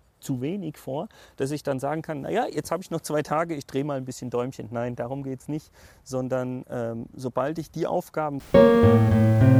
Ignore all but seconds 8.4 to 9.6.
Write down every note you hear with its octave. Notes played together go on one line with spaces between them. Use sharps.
A#3 C#5
A2
A2
C3